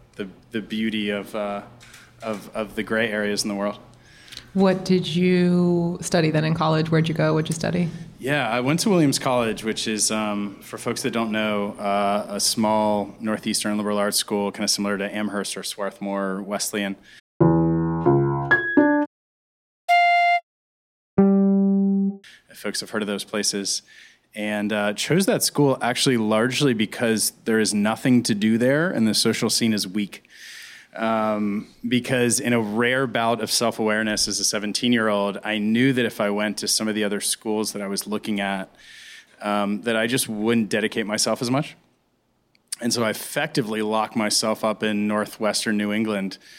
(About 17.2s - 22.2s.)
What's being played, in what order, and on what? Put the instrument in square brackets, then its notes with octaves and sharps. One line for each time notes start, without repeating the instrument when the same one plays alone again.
[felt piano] E2
C#2
G#6
D4
[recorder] F5
[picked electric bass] G3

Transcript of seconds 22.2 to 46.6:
If folks have heard of those places. And uh, chose that school actually largely because there is nothing to do there and the social scene is weak. Um, because in a rare bout of self awareness as a 17 year old, I knew that if I went to some of the other schools that I was looking at, um, that I just wouldn't dedicate myself as much. And so I effectively locked myself up in northwestern New England,